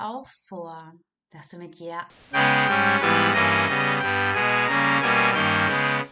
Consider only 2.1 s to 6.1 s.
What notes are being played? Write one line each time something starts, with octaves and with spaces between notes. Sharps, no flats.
C#3 G#3 B3 G5
G#2 G3 C#4
G#2 E3 G3 B3 B4
G2 E3 A#3 C#4 D#5
C#3 G3 B3
G2 G3 B3 G5
B2 G#3 B3 G#5
C#3 G3 A#3 C#4 A#5
B2 G3 A#3 C#4 G#5
G2 D#3 A#3 C#4 G5
C#3 G#3 B3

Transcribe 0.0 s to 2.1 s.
auch vor, dass du mit jeder